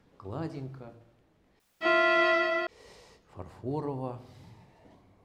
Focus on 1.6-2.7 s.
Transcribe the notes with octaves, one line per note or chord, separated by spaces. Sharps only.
F4 E5